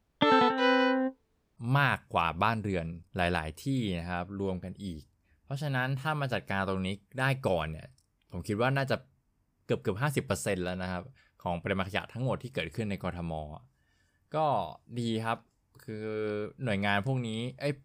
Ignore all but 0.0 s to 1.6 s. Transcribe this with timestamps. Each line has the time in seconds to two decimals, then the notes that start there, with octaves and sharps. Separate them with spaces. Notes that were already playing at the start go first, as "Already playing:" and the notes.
0.22 D4 A4
0.32 C4
0.41 B3
0.50 C4
0.59 B4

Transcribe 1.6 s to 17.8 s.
มากกว่าบ้านเรือนหลาย ๆ ที่นะครับรวมกันอีกเพราะฉะนั้นถ้ามาจัดการตรงนี้ได้ก่อนเนี่ยผมคิดว่าน่าจะเกือบเกือบห้าสิบเปอร์เซ็นต์แล้วนะครับของปริมาณขยะทั้งหมดที่เกิดขึ้นในกรทมก็ดีครับคือหน่วยงานพวกนี้ไอ้